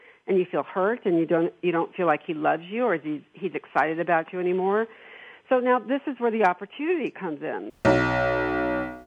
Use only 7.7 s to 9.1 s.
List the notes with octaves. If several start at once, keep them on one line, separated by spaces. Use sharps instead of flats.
B1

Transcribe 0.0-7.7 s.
and you feel hurt, and you don't you don't feel like he loves you or he's he's excited about you anymore. So now this is where the opportunity comes in.